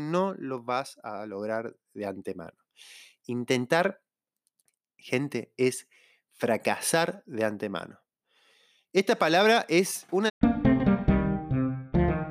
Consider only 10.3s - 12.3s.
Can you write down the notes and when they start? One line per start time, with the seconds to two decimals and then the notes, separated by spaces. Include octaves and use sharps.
10.43 A#3 D4
10.64 C3 A3 C4
10.80 C4
10.86 G3 A#3
11.08 C2 D#3 G3
11.51 C3
11.94 D2 F3
12.08 D#3